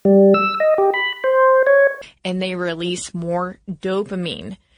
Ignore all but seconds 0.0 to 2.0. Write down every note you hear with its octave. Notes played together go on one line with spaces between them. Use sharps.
G3
E6
D#5
G4
B5
C5
C#5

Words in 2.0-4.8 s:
and they release more dopamine.